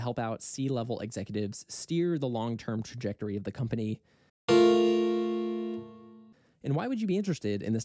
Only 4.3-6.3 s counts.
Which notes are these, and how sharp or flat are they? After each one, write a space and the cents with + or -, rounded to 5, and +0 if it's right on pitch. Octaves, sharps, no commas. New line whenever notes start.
A3 +0 F4 +0 A#4 +0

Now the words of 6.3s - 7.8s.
And why would you be interested in this